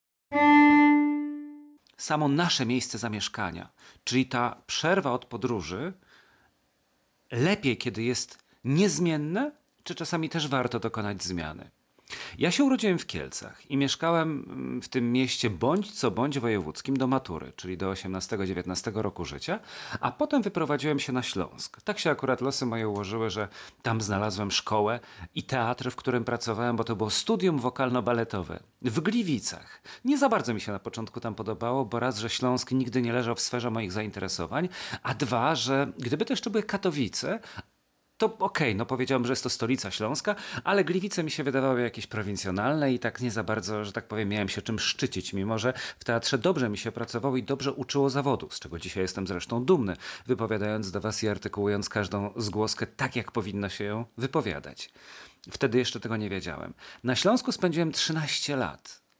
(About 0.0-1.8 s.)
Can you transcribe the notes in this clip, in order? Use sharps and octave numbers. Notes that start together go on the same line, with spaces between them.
D4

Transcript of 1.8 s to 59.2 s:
samo nasze miejsce zamieszkania, czyli ta przerwa od podróży, lepiej, kiedy jest niezmienne, czy czasami też warto dokonać zmiany. Ja się urodziłem w Kielcach i mieszkałem mm, w tym mieście bądź co bądź wojewódzkim do matury, czyli do 18-19 roku życia, a potem wyprowadziłem się na Śląsk. Tak się akurat losy moje ułożyły, że tam znalazłem szkołę i teatr, w którym pracowałem, bo to było studium wokalno-baletowe w Gliwicach. Nie za bardzo mi się na początku tam podobało, bo raz, że Śląsk nigdy nie leżał w sferze moich zainteresowań, a dwa, że gdyby to jeszcze były Katowice, to okej, okay, no powiedziałbym, że jest to stolica śląska, ale Gliwice mi się wydawały jakieś prowincjonalne i tak nie za bardzo, że tak powiem, miałem się czym szczycić, mimo że w teatrze dobrze mi się pracowało i dobrze uczyło zawodu, z czego dzisiaj jestem zresztą dumny, wypowiadając do was i artykułując każdą zgłoskę tak, jak powinno się ją wypowiadać. Wtedy jeszcze tego nie wiedziałem. Na Śląsku spędziłem 13 lat